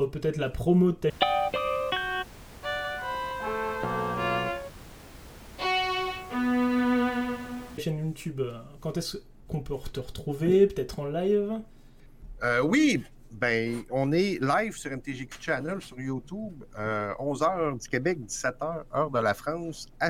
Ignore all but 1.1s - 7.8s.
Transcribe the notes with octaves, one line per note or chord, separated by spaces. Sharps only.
D5 F#5 G5 D#6
C5 D5 D6 D#6
F#4 G6
D5 F#5
C5 B5
A3 A4
B1 A#3
F4 C#5
F#4
B3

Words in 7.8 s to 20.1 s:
chaîne YouTube Quand est-ce qu'on peut te retrouver Peut-être en live? Euh, Oui, ben, on est live sur MTGQ Channel sur YouTube, 11h euh, du Québec, 17h, heure de la France, à